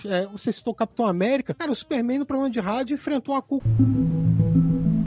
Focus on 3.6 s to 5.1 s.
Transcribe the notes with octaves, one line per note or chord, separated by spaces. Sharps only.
A2
C4
E3
E3
A2
E3
C4
E3
A3